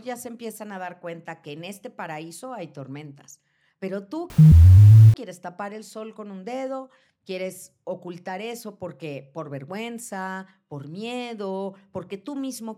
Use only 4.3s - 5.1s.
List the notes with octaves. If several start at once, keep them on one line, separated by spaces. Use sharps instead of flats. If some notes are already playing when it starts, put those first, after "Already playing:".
D#3
E2
F#2
G#2
A2